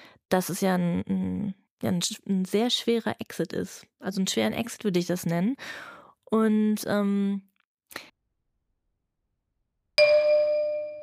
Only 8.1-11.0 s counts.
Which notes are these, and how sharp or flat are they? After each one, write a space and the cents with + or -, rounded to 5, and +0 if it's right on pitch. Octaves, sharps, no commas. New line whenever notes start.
D5 +35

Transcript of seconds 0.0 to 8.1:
dass es ja ein, ein, ein, sehr schwerer Exit ist. Also einen schweren Exit würde ich das nennen. Und ähm,